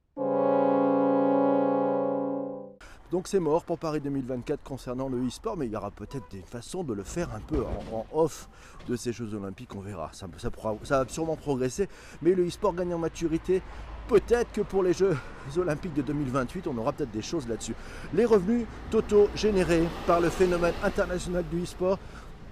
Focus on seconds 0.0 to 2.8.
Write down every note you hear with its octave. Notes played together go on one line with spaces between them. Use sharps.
C#3 G3 C#4 B4 C5